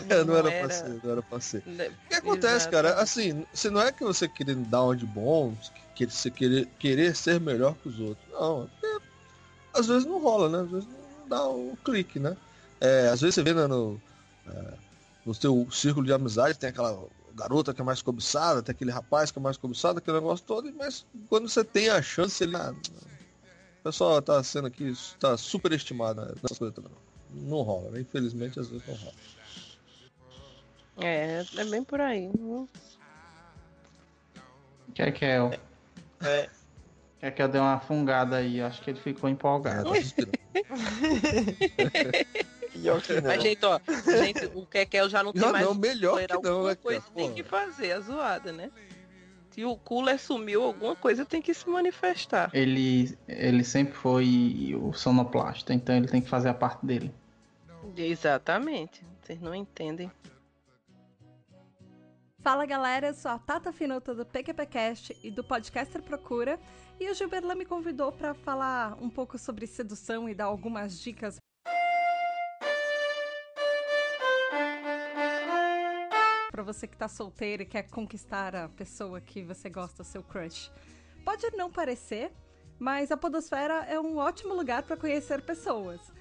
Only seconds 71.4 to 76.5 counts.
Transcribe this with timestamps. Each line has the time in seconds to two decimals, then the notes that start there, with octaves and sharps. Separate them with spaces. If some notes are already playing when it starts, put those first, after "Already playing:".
71.65 F5
72.61 D5
73.56 D5
73.88 D5
74.20 C5
74.51 D4
74.84 D4
75.15 D4
75.47 F4
76.11 A4